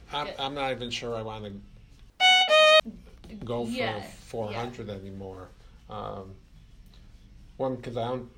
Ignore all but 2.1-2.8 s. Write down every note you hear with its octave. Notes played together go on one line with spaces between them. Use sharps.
F#5
D#5